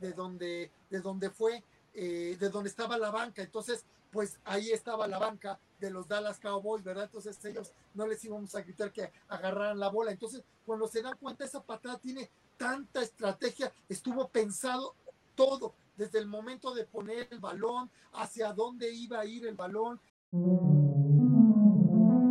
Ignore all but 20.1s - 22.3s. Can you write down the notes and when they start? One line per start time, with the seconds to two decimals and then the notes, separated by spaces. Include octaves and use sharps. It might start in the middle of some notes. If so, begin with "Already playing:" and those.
20.32 F3
20.44 F#3
20.64 D3
20.84 C#3
21.04 D3
21.19 B3
21.34 A3
21.49 G#3
21.64 F#3
21.75 D3
21.79 F3
21.94 A3
22.09 B3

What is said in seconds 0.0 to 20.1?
De donde, de donde fue, eh, de donde estaba la banca. Entonces, pues ahí estaba la banca de los Dallas Cowboys, ¿verdad? Entonces ellos no les íbamos a gritar que agarraran la bola. Entonces, cuando se dan cuenta, esa patada tiene tanta estrategia, estuvo pensado todo, desde el momento de poner el balón, hacia dónde iba a ir el balón,